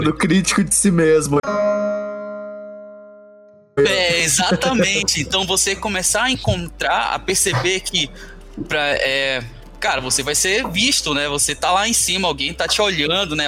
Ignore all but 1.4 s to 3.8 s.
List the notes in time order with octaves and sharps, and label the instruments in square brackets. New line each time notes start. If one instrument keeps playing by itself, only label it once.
[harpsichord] G#3 C#4